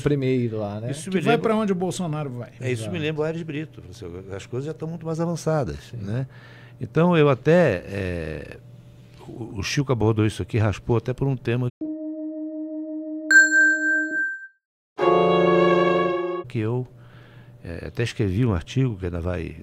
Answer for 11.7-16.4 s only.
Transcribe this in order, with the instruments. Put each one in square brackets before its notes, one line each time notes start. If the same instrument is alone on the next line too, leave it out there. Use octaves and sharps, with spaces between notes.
[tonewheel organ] D#4
[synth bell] G6
[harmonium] F2 D3 [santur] F3 F#4 G#4 [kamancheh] C#5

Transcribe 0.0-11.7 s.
primeiro lá, né? Isso que vai para onde o Bolsonaro vai. É, isso me lembra o Aires Brito. As coisas já estão muito mais avançadas. Né? Então, eu até. É, o, Chico abordou isso aqui, raspou até por um tema